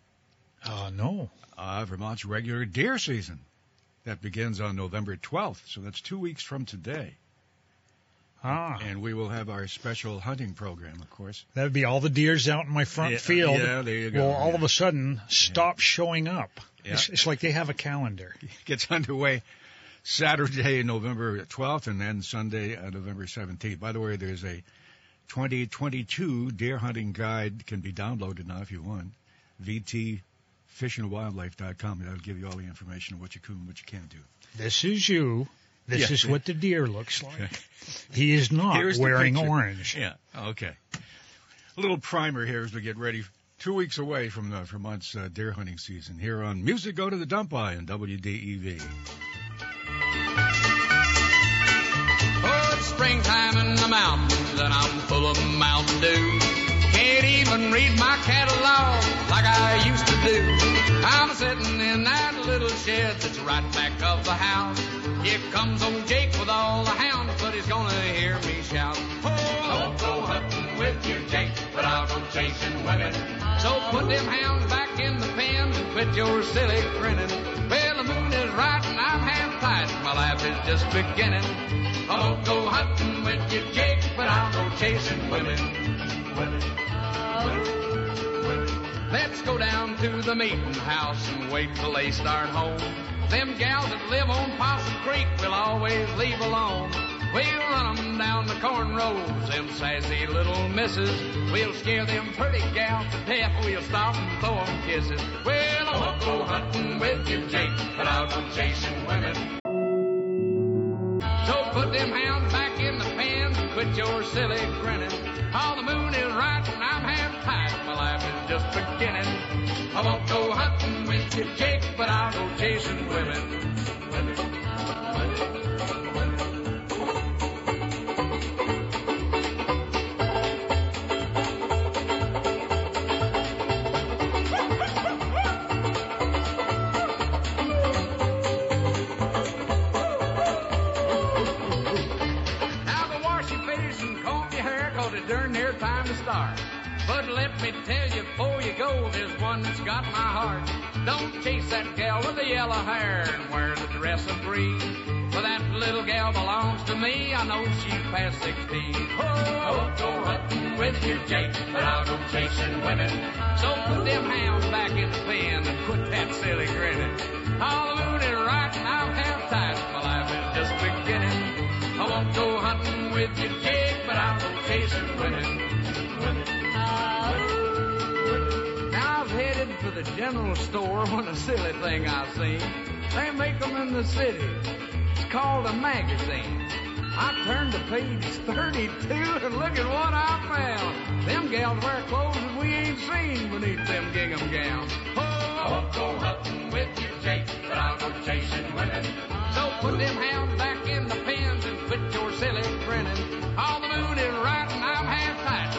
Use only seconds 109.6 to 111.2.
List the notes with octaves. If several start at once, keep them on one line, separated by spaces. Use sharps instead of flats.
F#3 E5
F#3
F#3
F#3
A2
A2
A2
F#3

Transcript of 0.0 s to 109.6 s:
Oh no. Uh, Vermont's regular deer season. That begins on November 12th, so that's two weeks from today. Ah, And we will have our special hunting program, of course. that'd be all the deers out in my front Yeah, field. yeah, there you go, Will all yeah. of a sudden stop showing up. Yeah. It's, it's like they have a calendar. It Gets underway Saturday, November 12th, and then Sunday, uh, November 17th. By the way, there's a 2022 deer hunting guide can be downloaded now if you want. VTFishandWildlife.com. That'll give you all the information on what you can and what you can't do. This is you. This is what the deer looks like. He is not Here's wearing orange. Yeah. Okay. A little primer here as we get ready. Two weeks away from the Vermont's uh, deer hunting season here on Music Go to the Dump Eye on WDEV. It's springtime in the mountains and I'm full of Mountain Dew. Can't even read my catalog like I used to do. I'm sitting in that little shed that's right back of the house. Here comes old Jake with all the hounds, but he's gonna hear me shout. Oh, I won't go hunting with you, Jake, but I'll go chasing women. So put them hounds back in the pen and quit your silly grinning. Well, tight. My life is just beginning. I won't go hunting with you, Jake, but I'll go chasing women. Women. Let's go down to the meeting house and wait till they start home. Them gals that live on Possum Creek will always leave alone. We'll run 'em down the corn rows, them sassy little misses. We'll scare them pretty gals to death. We'll stop and throw 'em kisses. Well, I won't go hunting with you, Jake, but I'll go chasing women.